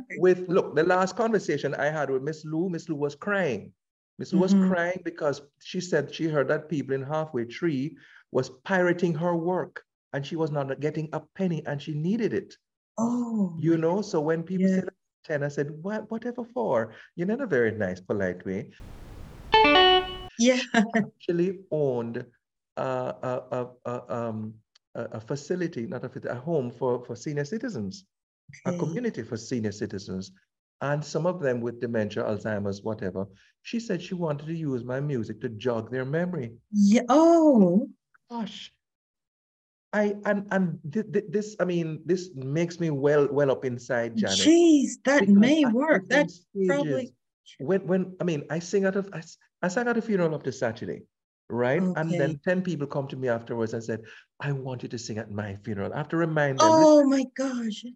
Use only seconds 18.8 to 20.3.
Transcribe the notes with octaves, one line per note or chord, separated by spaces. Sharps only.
A4
D4
F#4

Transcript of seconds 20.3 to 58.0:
Yeah. She actually owned a, a, a, a, um, a, facility, not a, a home for, for senior citizens okay. a community for senior citizens, and some of them with dementia, Alzheimer's, whatever. She said she wanted to use my music to jog their memory. Yeah. Oh. Gosh. I and and th- th- this I mean this makes me well well up inside, Janet. Jeez, that may work. That's probably when when I mean I sing out of I, I sang at a funeral up to Saturday right? Okay. And then 10 people come to me afterwards and said, I want you to sing at my funeral. I have to remind them. Oh my gosh.